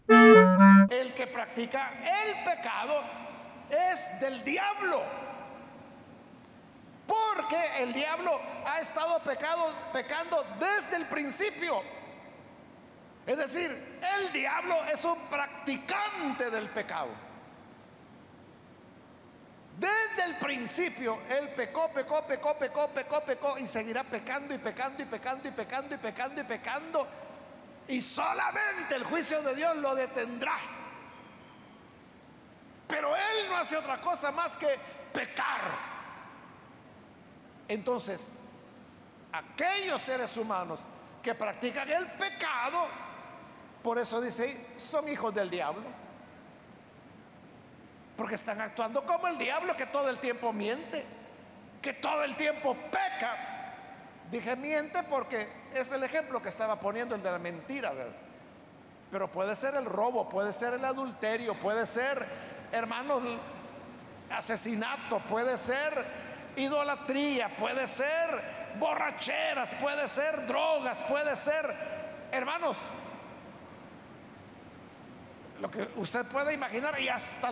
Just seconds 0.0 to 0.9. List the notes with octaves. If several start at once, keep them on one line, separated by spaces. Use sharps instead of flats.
A#3 A4
F#3
G3